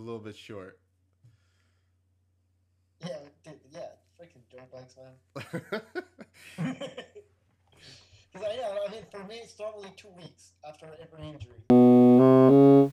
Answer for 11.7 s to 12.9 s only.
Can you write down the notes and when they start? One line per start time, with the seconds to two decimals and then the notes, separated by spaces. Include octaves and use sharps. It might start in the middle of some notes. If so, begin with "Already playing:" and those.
Already playing: B2
12.19 C3
12.49 C#3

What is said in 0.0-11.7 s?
little bit short." Yeah, dude, yeah, freaking dirt bikes, man. Because I know, I mean, for me, it's normally two weeks after every injury.